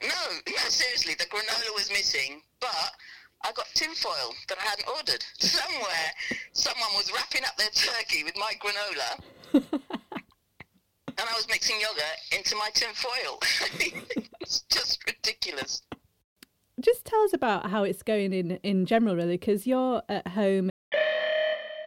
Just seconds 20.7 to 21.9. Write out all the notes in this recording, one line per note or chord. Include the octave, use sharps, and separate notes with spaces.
D5 D#5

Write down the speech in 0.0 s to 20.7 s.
No, no, seriously, the granola was missing, but I got tinfoil that I hadn't ordered. Somewhere, someone was wrapping up their turkey with my granola, and I was mixing yogurt into my tinfoil. it's just ridiculous. just tell us about how it's going in in general, really, because you're at home